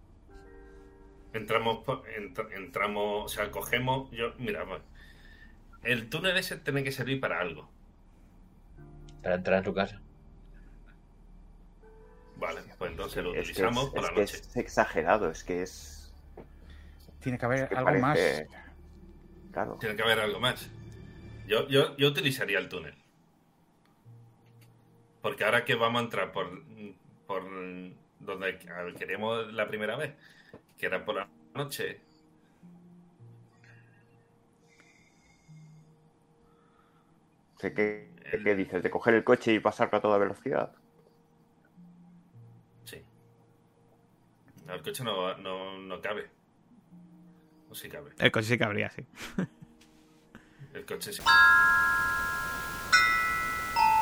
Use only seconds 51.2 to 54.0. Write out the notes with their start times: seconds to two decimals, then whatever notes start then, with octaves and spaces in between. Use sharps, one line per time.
51.26 A#5 C6 E6 F6 G#6
52.93 E6 F#6 B6 C7 D#7
53.76 A5 A#5